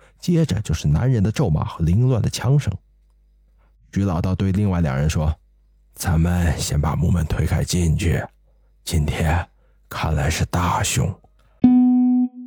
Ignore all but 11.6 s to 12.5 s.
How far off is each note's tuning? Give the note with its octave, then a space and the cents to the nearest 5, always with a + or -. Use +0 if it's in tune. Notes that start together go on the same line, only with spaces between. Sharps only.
B3 +20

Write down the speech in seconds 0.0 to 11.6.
接着就是男人的咒骂和凌乱的枪声。徐老道对另外两人说：“咱们先把木门推开进去。今天看来是大凶，